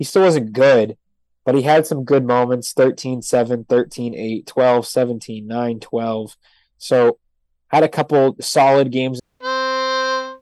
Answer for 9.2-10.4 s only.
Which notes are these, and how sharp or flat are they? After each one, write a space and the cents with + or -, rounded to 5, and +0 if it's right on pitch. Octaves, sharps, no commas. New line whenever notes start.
C4 +0 C5 +0